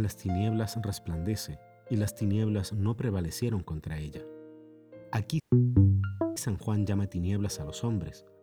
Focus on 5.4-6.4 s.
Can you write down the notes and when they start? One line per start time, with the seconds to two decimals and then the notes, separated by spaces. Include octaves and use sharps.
5.52 B2
5.77 G2
6.04 F6
6.21 E4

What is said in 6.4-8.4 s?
San Juan llama tinieblas a los hombres,